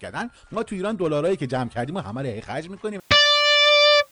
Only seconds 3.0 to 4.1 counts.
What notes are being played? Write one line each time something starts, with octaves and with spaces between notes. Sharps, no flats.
D5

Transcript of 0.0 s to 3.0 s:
کردن. ما تو ایران دلارایی که جمع کردیم و همه رو هی خرج می‌کنیم